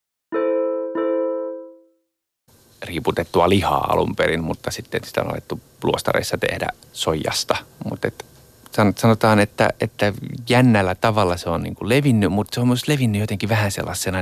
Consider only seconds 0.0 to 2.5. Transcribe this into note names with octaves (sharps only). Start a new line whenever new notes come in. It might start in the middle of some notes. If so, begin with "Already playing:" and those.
E4 A4 C5
E4 A4 C5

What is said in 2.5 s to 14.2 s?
riiputettua lihaa alun perin, mutta sitten sitä on alettu luostareissa tehdä soijasta. Mutta sanotaan, että, että jännällä tavalla se on niin kuin levinnyt, mutta se on myös levinnyt jotenkin vähän sellaisena